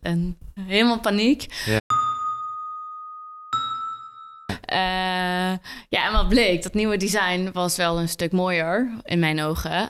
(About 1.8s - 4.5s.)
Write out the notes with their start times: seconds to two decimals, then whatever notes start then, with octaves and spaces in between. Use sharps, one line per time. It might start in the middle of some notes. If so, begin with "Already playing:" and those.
1.90 D#6
3.53 E6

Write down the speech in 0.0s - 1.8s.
En helemaal paniek. Ja.